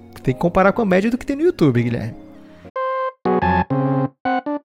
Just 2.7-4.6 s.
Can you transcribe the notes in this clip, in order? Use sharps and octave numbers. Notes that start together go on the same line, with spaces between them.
C5
F#3 B3 F#4 G#4
F2 F#3 G#5 A5
C#3 C4
C4 F#5
D4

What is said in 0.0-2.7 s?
tem que comparar com a média do que tem no YouTube, Guilherme.